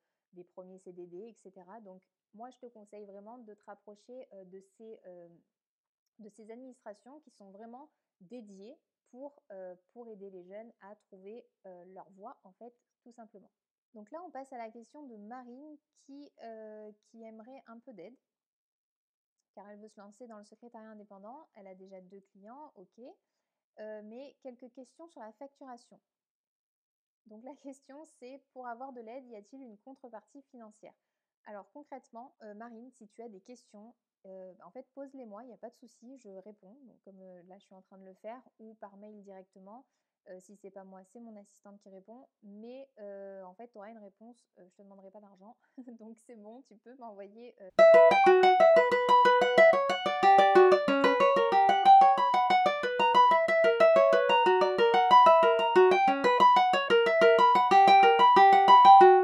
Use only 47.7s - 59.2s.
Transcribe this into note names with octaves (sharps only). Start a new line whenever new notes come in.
E5
B4
G5
F#4
F#5
E5
B4
B4
B5
B4
F#5
E5
C#5
F#5
D5
G4
D5
F#4
D5
C#4
B4
C#5
A#4
G4
F#5
G5
C#5
B5
F#5
F#5
D5
B4
A#5
B5
E5
E5
A#4
E5
C#5
B4
A#5
F#4
D5
A#4
F#5
B5
E5
A#4
A#5
F#4
G5
C#4
B4
B5
F#5
C#5
A#4
E5
A#4
B5
F#5
G4
G5
A#4
B5
G4
F#5
B5
G5
F#4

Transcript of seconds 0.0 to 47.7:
des premiers CDD, etc. Donc, moi, je te conseille vraiment de te rapprocher de, ces, de ces administrations qui sont vraiment dédiées pour, pour aider les jeunes à trouver leur voie, en fait, tout simplement. Donc là, on passe à la question de Marine qui, qui aimerait un peu d'aide car elle veut se lancer dans le secrétariat indépendant. Elle a déjà deux clients, ok. mais quelques questions sur la facturation. Donc la question c'est pour avoir de l'aide, y a-t-il une contrepartie financière? Alors concrètement, euh, Marine, si tu as des questions, euh, en fait pose-les moi, il n'y a pas de souci, je réponds, comme euh, là je suis en train de le faire, ou par mail directement. si c'est pas moi, c'est mon assistante qui répond. Mais en fait, tu auras une réponse, je ne te demanderai pas d'argent. donc c'est bon, tu peux m'envoyer